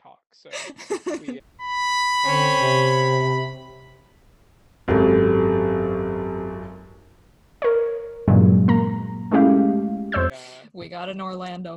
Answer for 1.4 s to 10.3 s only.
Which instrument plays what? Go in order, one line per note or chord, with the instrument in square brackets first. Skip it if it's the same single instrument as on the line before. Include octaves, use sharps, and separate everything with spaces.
[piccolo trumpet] B5
[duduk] D3 [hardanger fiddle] C4 C#4
[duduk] C3
[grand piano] G#1 F#2 [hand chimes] C4 G4 A4
[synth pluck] A#4 C#5
G2 A#2 C#3 E3 F#3 G#3
A#3 A#5
G#3 A3 C#4 E4 G4 F5
F2 C5 C#5 E6 G6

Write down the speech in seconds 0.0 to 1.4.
talk. So we,